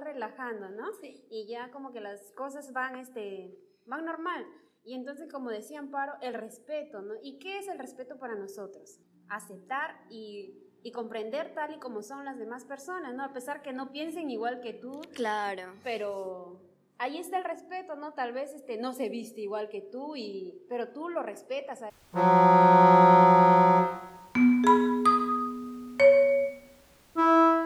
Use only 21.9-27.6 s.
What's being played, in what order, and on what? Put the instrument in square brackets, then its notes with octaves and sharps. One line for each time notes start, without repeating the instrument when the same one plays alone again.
[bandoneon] F3 F#3
[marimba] B3
G#4 B5
D#6
C#5
[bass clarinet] E4